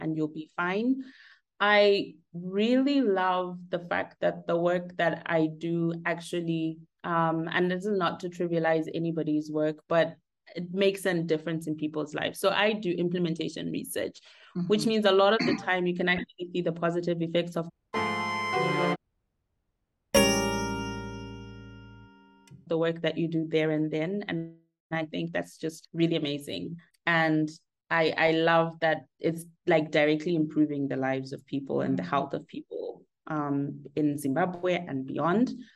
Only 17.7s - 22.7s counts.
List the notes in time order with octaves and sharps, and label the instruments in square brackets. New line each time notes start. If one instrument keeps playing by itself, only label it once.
[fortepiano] G#2 F3 A3 [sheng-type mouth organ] C6
[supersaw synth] D3 F3 [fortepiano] F#4 G4 B4
[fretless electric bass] A1 G#3 [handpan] G3 C#4 G4 [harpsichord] A#4 A#5 [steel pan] C#5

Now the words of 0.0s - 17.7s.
and you'll be fine. I really love the fact that the work that I do actually, um, and this is not to trivialize anybody's work, but it makes a difference in people's lives. So I do implementation research, mm-hmm. which means a lot of the time you can actually see the positive effects of